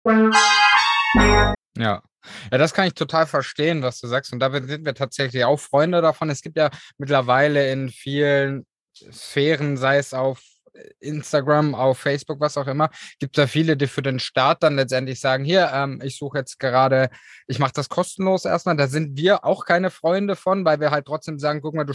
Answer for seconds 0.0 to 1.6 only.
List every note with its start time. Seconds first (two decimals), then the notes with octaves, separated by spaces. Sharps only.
0.05 A3
0.31 G#5 B5 C6 D#6 F6 G6
0.74 A5 A#5 C#6
1.15 G1 G#3 A#6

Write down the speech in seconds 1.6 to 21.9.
Ja. Ja, das kann ich total verstehen, was du sagst. Und da sind wir tatsächlich auch Freunde davon. Es gibt ja mittlerweile in vielen Sphären, sei es auf Instagram, auf Facebook, was auch immer, gibt es da viele, die für den Start dann letztendlich sagen, hier, ähm, ich suche jetzt gerade, ich mache das kostenlos erstmal. Da sind wir auch keine Freunde von, weil wir halt trotzdem sagen, guck mal, du